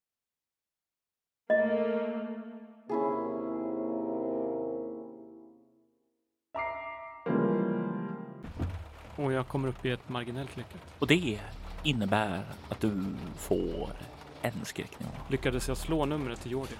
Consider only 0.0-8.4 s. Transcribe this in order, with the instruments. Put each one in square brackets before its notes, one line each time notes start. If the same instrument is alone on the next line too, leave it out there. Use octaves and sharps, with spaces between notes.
[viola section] A3 A#3 [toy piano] D#5
[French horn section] D#2 C3 A#3 [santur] C#4 E4 G#4
[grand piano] E5 A#5 D6 C7
C#3 E3 F3 G3 G#3 A#3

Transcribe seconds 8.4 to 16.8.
Och jag kommer upp i ett marginellt lyckat. Och det innebär att du får en skräcknivå. Lyckades jag slå numret till Jordi?